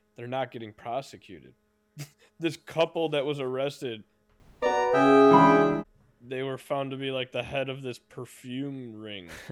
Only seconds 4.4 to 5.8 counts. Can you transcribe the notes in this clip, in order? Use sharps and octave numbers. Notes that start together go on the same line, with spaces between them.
F#4 B4 D5 A#5
C#3 G#4 E5 G5
E3 G#3 D4 F4 F#4 B5